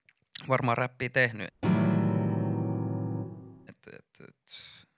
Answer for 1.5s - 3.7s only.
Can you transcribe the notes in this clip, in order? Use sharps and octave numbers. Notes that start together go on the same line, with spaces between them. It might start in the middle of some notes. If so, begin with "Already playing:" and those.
A2 C3 D#3 E3 F#3 G3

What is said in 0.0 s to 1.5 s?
varmaan räppiä tehnyt.